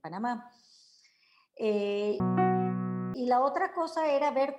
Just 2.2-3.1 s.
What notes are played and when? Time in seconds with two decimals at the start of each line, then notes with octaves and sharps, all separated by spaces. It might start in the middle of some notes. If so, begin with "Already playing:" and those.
Already playing: B2 F#3
2.37 F#4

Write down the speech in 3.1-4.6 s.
y la otra cosa era ver